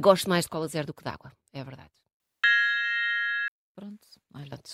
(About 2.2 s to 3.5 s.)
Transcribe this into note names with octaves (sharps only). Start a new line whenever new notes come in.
F6 G#6 A#6 C7 E7 G7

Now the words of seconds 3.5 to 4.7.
Pronto. Olha.